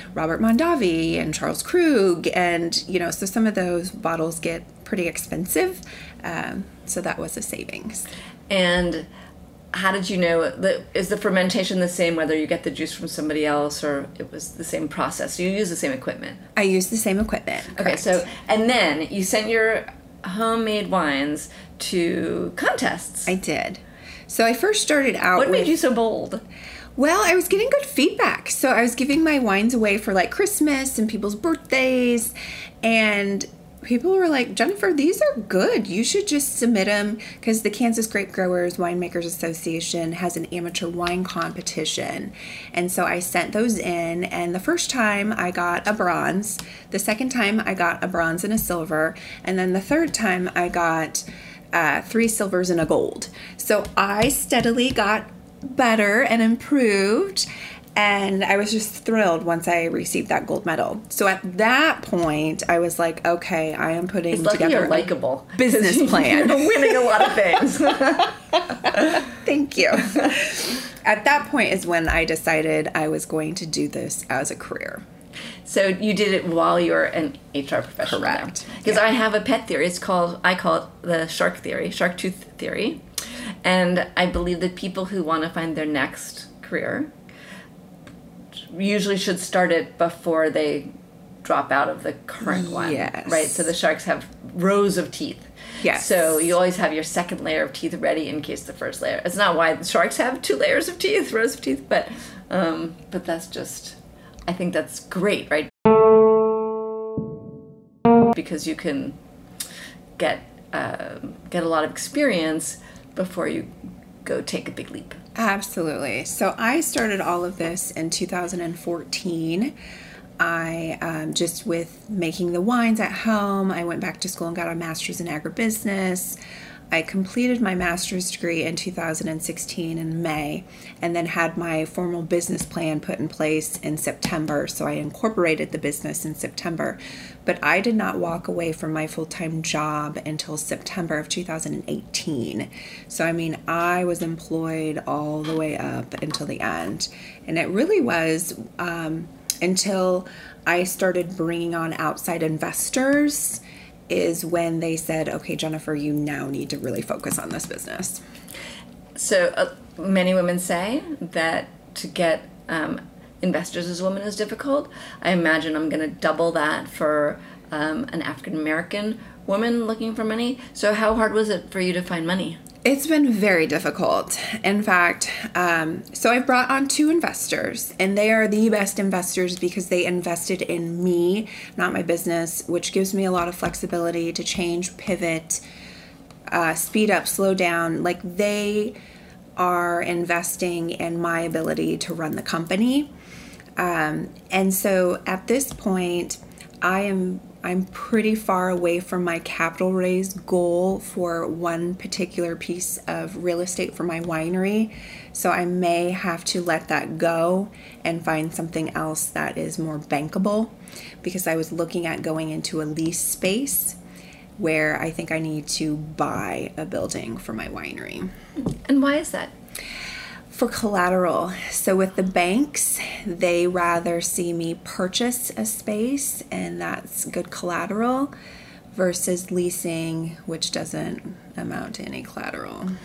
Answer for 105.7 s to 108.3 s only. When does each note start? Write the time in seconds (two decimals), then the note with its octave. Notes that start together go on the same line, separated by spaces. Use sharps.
105.85 A3
108.05 A#3